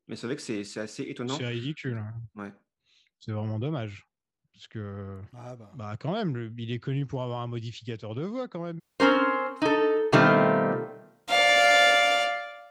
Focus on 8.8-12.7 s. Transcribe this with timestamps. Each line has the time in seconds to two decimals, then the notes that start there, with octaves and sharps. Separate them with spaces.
9.00 C4 C#4 A#4 C5
9.62 D#4 A4
10.12 B2 D#3 G3 A3 C4 F4
11.30 D5 F5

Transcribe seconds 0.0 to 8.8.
Mais c'est vrai que c'est, c'est assez étonnant. C'est ridicule. hein. Ouais. C'est vraiment dommage. Parce que, Ah bah. bah, quand même, le- il est connu pour avoir un modificateur de voix, quand même,